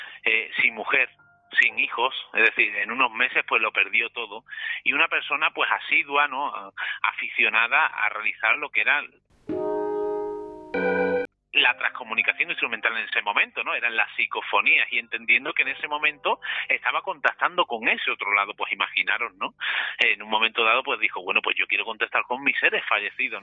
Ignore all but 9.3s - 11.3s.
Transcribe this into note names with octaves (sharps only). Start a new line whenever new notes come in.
D#4 F#4 G#4
F#2 A4 B4 G5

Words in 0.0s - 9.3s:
eh, sin mujer, sin hijos, es decir, en unos meses pues lo perdió todo y una persona pues asidua, ¿no? aficionada a realizar lo que era